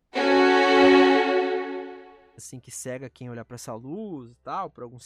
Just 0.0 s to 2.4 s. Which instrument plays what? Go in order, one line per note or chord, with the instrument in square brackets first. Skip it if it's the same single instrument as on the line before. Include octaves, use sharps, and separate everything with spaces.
[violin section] C#4 F#4 A4